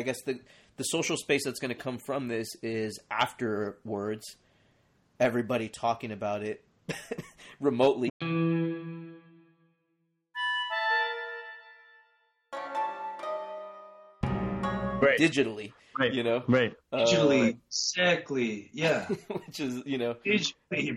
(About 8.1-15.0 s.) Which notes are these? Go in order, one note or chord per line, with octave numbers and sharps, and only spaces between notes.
E3
B5 A6
E5 A5
A#4
D3 A3 C#4
G3 A5
G3 D#5
B1 A#2 G3 C#4 D#4
G#3 C#5